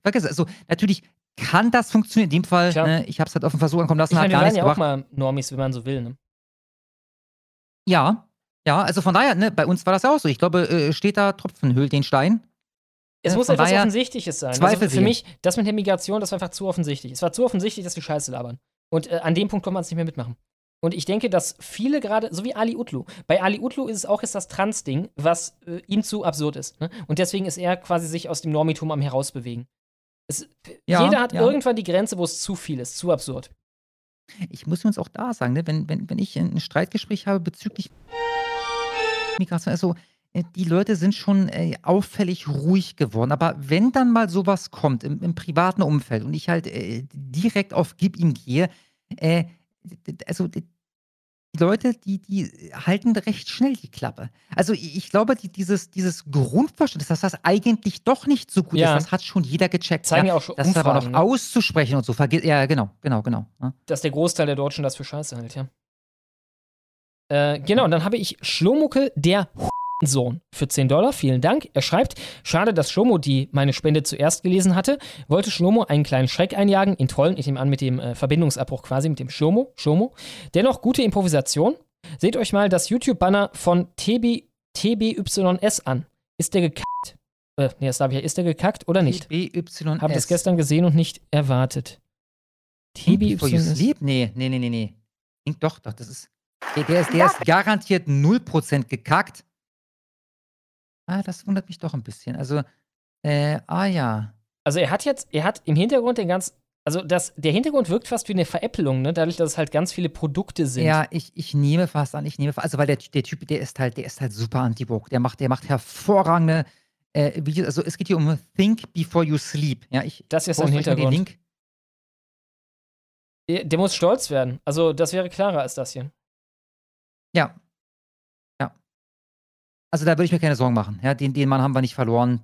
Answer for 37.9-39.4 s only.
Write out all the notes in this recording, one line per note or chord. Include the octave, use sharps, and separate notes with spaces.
A#4 G5 A#5
D6
A4 E6 A6